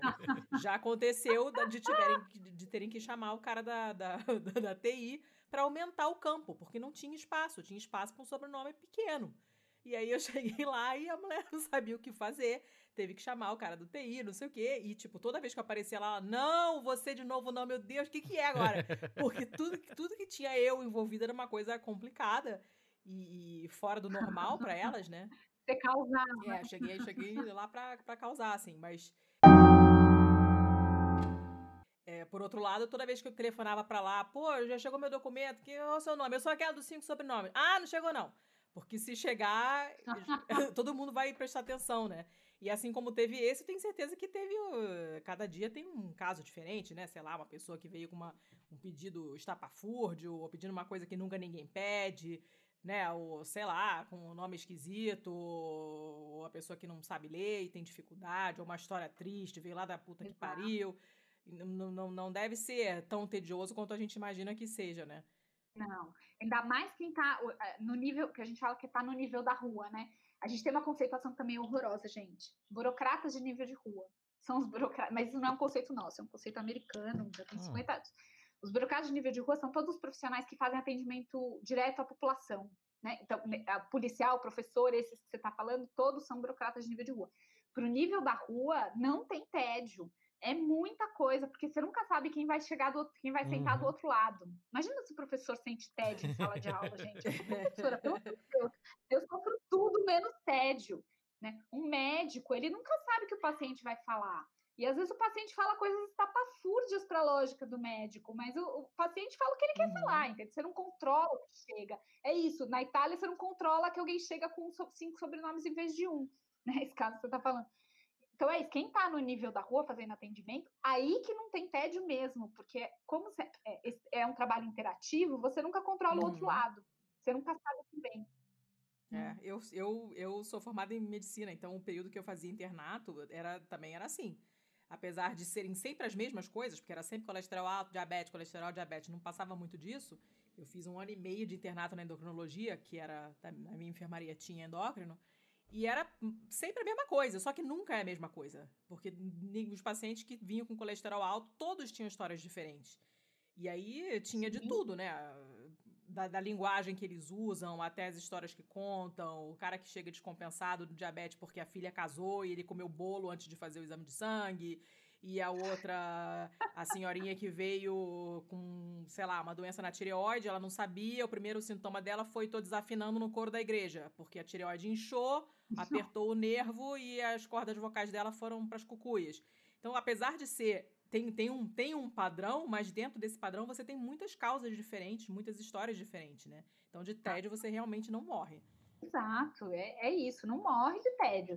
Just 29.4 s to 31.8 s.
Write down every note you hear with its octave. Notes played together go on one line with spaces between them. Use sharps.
F2 F#3 D#4 G5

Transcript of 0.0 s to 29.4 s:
Já aconteceu de, tiverem, de terem que chamar o cara da, da, da, da TI para aumentar o campo, porque não tinha espaço, tinha espaço para um sobrenome pequeno. E aí eu cheguei lá e a mulher não sabia o que fazer. Teve que chamar o cara do TI, não sei o quê. E, tipo, toda vez que eu aparecia lá, não, você de novo não, meu Deus, o que, que é agora? Porque tudo, tudo que tinha eu envolvida era uma coisa complicada e, e fora do normal para elas, né? Você causava. É, cheguei, cheguei lá pra, pra causar, assim, mas.